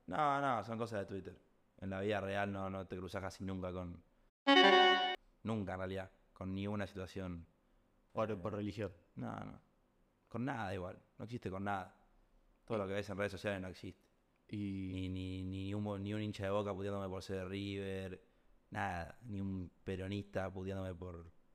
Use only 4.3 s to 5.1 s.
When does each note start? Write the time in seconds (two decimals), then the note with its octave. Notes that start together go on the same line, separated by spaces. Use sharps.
4.48 C#4
4.55 F#4
4.63 G3
4.71 F#4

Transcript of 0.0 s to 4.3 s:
No, no, son cosas de Twitter. En la vida real no, no te cruzas casi nunca con.